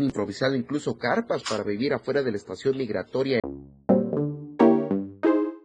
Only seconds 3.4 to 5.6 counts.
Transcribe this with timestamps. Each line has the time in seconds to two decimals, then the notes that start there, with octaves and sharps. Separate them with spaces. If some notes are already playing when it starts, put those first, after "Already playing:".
3.44 C#2
3.89 G2 A#2 F#3 G3 C4
4.13 D#2 D3
4.59 D3 A#3 E4 G4 A#4 C#5
4.91 G2
5.23 D#4 E4 G#4 C5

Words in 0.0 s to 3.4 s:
improvisado incluso carpas para vivir afuera de la estación migratoria